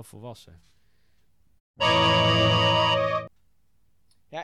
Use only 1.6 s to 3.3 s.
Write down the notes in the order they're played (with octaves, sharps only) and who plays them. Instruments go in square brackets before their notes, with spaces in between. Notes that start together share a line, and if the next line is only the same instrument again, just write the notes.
[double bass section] F2 A2 E3 [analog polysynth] C#5 D#5 D6 [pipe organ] A#5 B5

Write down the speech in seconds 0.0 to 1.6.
volwassen.